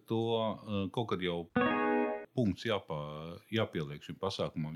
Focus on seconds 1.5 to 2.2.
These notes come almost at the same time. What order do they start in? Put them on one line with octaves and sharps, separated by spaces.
B3 C#5 D#4 G#4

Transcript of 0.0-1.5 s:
ar to kaut kad jau